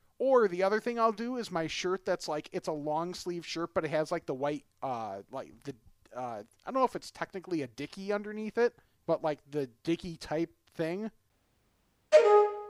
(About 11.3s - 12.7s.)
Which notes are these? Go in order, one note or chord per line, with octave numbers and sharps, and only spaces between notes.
D#5
A#4
G#4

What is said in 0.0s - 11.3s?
Or the other thing I'll do is my shirt that's like it's a long sleeve shirt but it has like the white uh like the uh I don't know if it's technically a dicky underneath it, but like the dicky type thing.